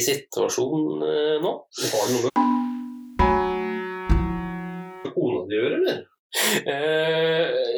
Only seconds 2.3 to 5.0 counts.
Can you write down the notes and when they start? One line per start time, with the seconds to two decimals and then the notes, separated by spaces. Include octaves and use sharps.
2.36 B3 D4 B5
3.19 F#3 A3 D4 G#5 B5
4.09 F3 E4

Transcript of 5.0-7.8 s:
med kona di å gjøre, eller? Uh,